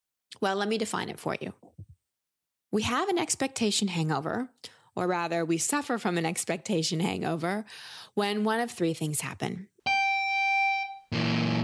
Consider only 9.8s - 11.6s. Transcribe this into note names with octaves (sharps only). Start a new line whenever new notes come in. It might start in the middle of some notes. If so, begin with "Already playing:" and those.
G5
A#2 E3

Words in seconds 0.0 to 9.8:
Well, let me define it for you. We have an expectation hangover or rather, we suffer from an expectation hangover when one of three things happen.